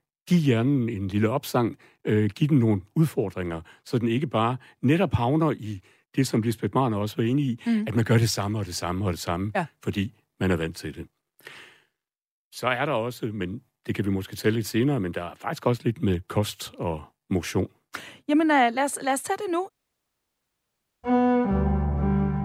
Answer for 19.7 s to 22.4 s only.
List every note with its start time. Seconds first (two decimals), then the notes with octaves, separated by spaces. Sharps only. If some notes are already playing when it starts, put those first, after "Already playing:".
21.05 B3
21.49 D2 G3
21.93 D3 G3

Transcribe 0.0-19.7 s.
give hjernen en lille opsang, øh, give den nogle udfordringer, så den ikke bare netop havner i det, som Lisbeth Marner også var inde i, mm. at man gør det samme og det samme og det samme, ja. fordi man er vant til det. Så er der også, men det kan vi måske tale lidt senere, men der er faktisk også lidt med kost og motion. Jamen, uh, lad, os, lad os tage det nu.